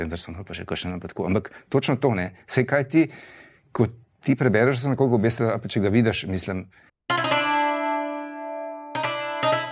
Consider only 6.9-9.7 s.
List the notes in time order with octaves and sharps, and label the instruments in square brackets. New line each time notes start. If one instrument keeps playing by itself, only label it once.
[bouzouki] F4
E4
D#4
D4 E4
D#4
D4 E4
D#4
E4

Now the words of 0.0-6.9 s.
Anderson, pa še kakšen napad. Ampak točno to ne. Vse kaj ti, ko ti prebereš za nekoga beseda, pa če ga vidiš, mislim,